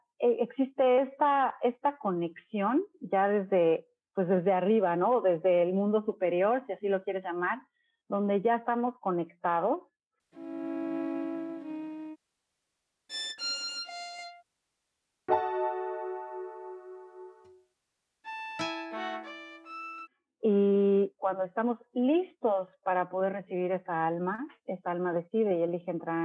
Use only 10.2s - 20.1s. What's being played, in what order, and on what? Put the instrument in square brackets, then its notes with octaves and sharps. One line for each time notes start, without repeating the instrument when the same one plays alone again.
[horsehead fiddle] C#4 E4
D#4
[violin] A6
F6
F5
[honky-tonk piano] F#4 A4 D#5 F#5 A5
[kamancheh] A5
[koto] E4 G#5
[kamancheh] A3 F#4
D5
E6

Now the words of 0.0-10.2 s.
eh, existe esta, esta conexión ya desde, pues desde arriba, ¿no? Desde el mundo superior, si así lo quieres llamar, donde ya estamos conectados